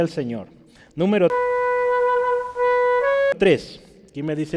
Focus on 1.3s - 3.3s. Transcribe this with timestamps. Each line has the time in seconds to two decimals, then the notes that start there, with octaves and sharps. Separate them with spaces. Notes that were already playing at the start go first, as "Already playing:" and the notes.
Already playing: B4
2.57 B4
3.02 C#5